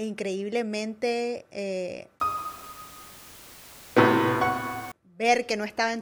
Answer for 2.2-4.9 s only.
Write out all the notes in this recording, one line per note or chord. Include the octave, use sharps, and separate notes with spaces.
D#6
A2 C3 B3
F#5 C#6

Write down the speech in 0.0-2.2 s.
increíblemente eh,